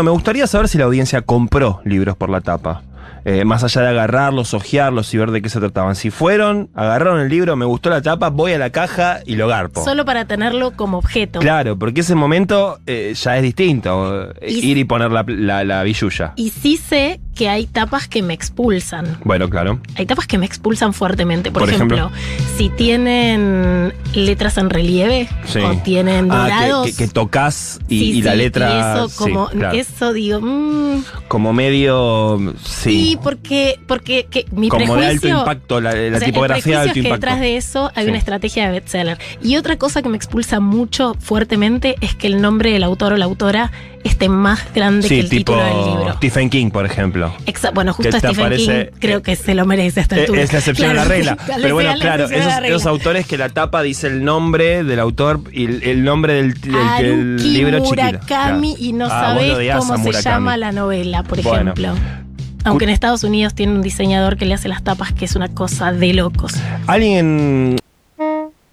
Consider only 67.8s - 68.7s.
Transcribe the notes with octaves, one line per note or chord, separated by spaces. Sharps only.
D#4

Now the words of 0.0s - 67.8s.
me gustaría saber si la audiencia compró libros por la tapa. Eh, más allá de agarrarlos, ojearlos y ver de qué se trataban. Si fueron, agarraron el libro, me gustó la tapa, voy a la caja y lo garpo. Solo para tenerlo como objeto. Claro, porque ese momento eh, ya es distinto. eh, Y- ir y poner la, la, la billulla. Y sí sé que hay tapas que me expulsan. Bueno, claro. Hay tapas que me expulsan fuertemente. Por, Por ejemplo, ejemplo. si tienen letras en relieve Sí. o tienen Ah, que- dorados. que, que tocas y, sí, y la sí, letra. y eso, como, claro. eso digo, mm, como medio. Sí. Sí, porque, porque que mi como de prejuicio. alto impacto, la, la o sea, el tipografía de alto es que detrás de eso hay Sí. una estrategia de bestseller. Y otra cosa que me expulsa mucho fuertemente es que el nombre del autor o la autora esté más grande que el tipo título del libro. Stephen King, por ejemplo. Bueno, justo Stephen aparece- King creo que se lo merece esta Eh, altura. Es la excepción Claro, a la regla. Pero bueno, claro, esos, esos autores que la tapa dice el nombre del autor y el, el nombre del, del- del Haruki libro chiquito. Murakami Claro. y no Ah, a cómo se Murakami. llama la novela, por Bueno. ejemplo. Aunque en Estados Unidos tiene un diseñador que le hace las tapas que es una cosa de locos. Alguien